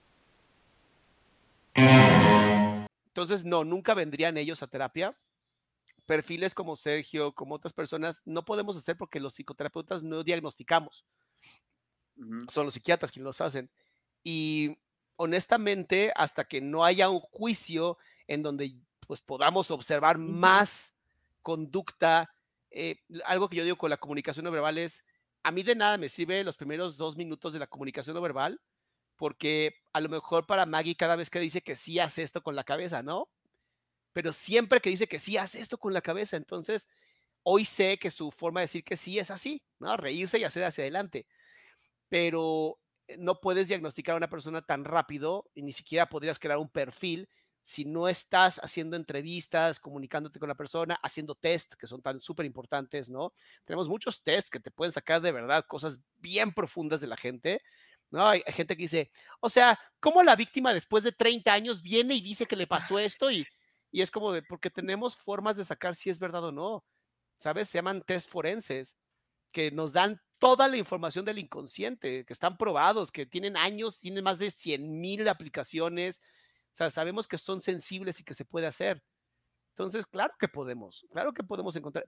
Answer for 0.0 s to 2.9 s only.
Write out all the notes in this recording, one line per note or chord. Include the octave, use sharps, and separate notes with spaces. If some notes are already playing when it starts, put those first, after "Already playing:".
C3
C3
G#2
E2
G#2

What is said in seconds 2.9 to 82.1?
entonces, no, nunca vendrían ellos a terapia. Perfiles como Sergio, como otras personas, no podemos hacer porque los psicoterapeutas no diagnosticamos. Son los psiquiatras quienes los hacen. Y honestamente, hasta que no haya un juicio en donde pues podamos observar más conducta, eh, algo que yo digo con la comunicación no verbal es, a mí de nada me sirve los primeros dos minutos de la comunicación no verbal, porque a lo mejor para Maggie cada vez que dice que sí hace esto con la cabeza, ¿no? Pero siempre que dice que sí hace esto con la cabeza, entonces hoy sé que su forma de decir que sí es así, ¿no? Reírse y hacer hacia adelante. Pero eh, no puedes diagnosticar a una persona tan rápido y ni siquiera podrías crear un perfil si no estás haciendo entrevistas, comunicándote con la persona, haciendo test, que son tan súper importantes, ¿no? Tenemos muchos tests que te pueden sacar de verdad cosas bien profundas de la gente, ¿no? Hay, gente que dice, o sea, ¿cómo la víctima después de 30 años viene y dice que le pasó esto? Y, y es como de, porque tenemos formas de sacar si es verdad o no, ¿sabes? Se llaman test forenses, que nos dan toda la información del inconsciente, que están probados, que tienen años, tienen más de 100 mil aplicaciones, o sea, sabemos que son sensibles y que se puede hacer. Entonces, claro que podemos, claro que podemos encontrar.